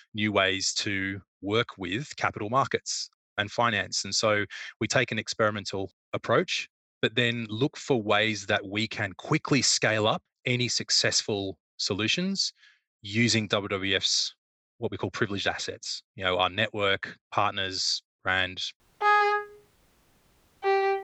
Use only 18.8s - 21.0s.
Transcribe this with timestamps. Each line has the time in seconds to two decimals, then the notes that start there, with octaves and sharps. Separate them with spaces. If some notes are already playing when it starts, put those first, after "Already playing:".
19.02 G#4
20.64 G4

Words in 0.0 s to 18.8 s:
new ways to work with capital markets and finance. And so we take an experimental approach, but then look for ways that we can quickly scale up any successful solutions using WWF's what we call privileged assets, you know, our network, partners, brand,